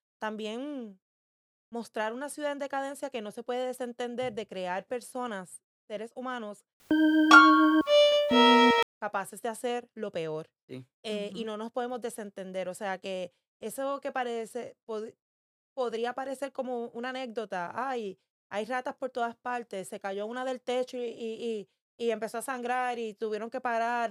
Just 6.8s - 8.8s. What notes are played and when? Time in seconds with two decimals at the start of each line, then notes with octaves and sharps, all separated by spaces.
6.91 D#4 G6
7.31 C#6 F6
7.88 D5
8.31 B3 A#4 E5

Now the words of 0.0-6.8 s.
también mostrar una ciudad en decadencia que no se puede desentender de crear personas, seres humanos,